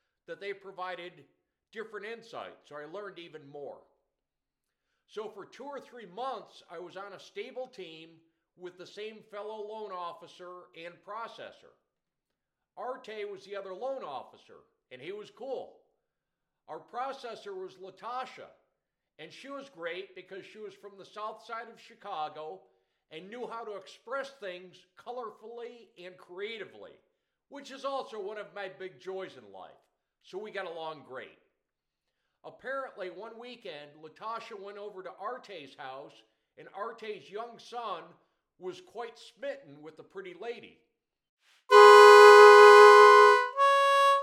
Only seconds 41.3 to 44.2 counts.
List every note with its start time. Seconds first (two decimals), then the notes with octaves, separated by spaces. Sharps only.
41.72 G#4 B4 C6
43.55 C#5